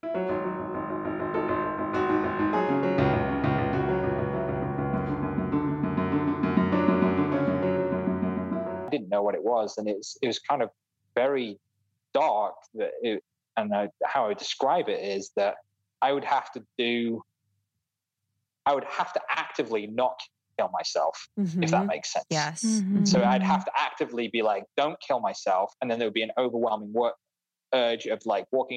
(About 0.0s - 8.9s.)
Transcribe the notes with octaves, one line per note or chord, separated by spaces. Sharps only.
E4
F#3 F#4
G#1
F#3
G#1
G#1
G#1
G#1
G#1
G#1 A4
G#1
G#1
G#1
G#1 F#4
G#2
G#1
G#2
F#3 G#4
C#3
F#3
C#2
C#2
C#3
C#2
C#2
C#2 F#4
F#3
C#2
C#2
F#3 E4
C#2
C#2
C#2
F#2
D3
F#2
F#2
D3
D3
F#2
F#2
D3
D3
F#2
F#2
F#3 D4
F#2
F#2
D3
C#3 C#4
F#2
F#3
F#3
F#2
F#2
F#2
F#2
F#2 E4
F#3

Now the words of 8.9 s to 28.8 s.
didn't know what it was, and it's it was kind of very dark. That it, and uh, how I would describe it is that I would have to do, I would have to actively not kill myself, if that Mhm. makes sense. Yes. Mhm. So I'd have to actively be like, don't kill myself. And then there would be an overwhelming work urge of like walking